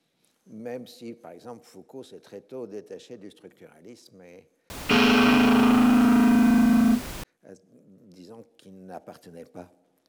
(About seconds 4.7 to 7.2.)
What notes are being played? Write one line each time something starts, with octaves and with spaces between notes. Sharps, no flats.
A3 B3 G#4 F5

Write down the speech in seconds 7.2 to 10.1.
euh, disant qu'il n'appartenait pas